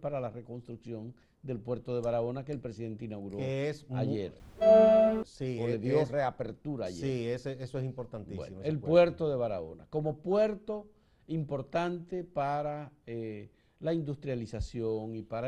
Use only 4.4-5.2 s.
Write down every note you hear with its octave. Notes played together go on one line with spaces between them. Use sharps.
G3 A3 E5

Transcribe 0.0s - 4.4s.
para la reconstrucción del puerto de Barahona que el presidente inauguró ayer.